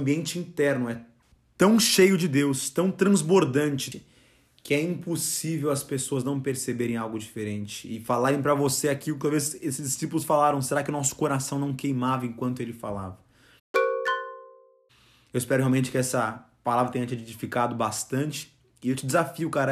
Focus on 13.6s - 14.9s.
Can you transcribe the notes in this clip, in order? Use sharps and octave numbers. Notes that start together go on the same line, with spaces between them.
G4 A#4 C5 C#6 F#6 D7
C6 F#6 A6